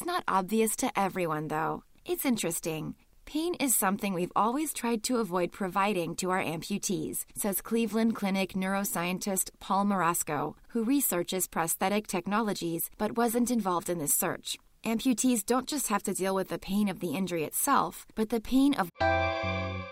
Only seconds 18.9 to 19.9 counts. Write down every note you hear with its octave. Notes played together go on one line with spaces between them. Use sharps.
F2 E4 C5 C#5 G5 D6
F#2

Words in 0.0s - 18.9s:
not obvious to everyone, though. It's interesting. Pain is something we've always tried to avoid providing to our amputees, says Cleveland Clinic neuroscientist Paul Marasco, who researches prosthetic technologies but wasn't involved in this search. Amputees don't just have to deal with the pain of the injury itself, but the pain of